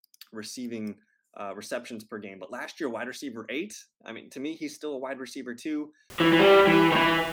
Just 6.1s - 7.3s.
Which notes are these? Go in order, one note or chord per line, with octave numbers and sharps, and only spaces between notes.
E3
E3
G3
E3
D#3
E3